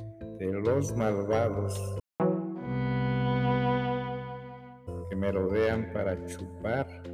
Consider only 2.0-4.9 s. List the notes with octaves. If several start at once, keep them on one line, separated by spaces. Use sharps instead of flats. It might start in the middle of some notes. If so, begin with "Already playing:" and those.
E3 F#3
C2 B3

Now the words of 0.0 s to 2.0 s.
de los malvados